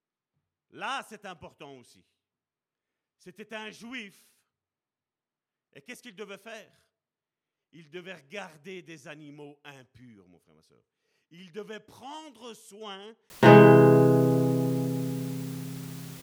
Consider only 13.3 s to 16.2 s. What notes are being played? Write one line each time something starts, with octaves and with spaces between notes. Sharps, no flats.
C3 E3 G#3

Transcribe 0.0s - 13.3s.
Là, c'est important aussi. C'était un juif. Et qu'est-ce qu'il devait faire? Il devait regarder des animaux impurs, mon frère, ma soeur. Il devait prendre soin